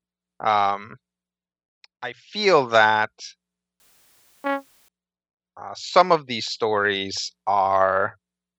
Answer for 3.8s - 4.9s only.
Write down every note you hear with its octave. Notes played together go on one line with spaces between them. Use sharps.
C#4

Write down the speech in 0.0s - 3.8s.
Um, I feel that